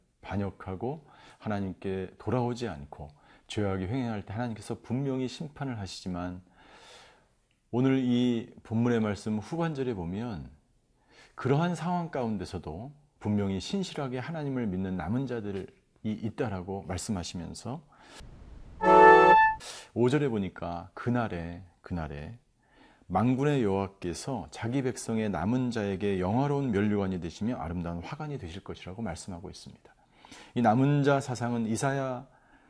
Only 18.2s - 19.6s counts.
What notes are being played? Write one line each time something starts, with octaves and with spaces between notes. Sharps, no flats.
E3 F#3 A4 A5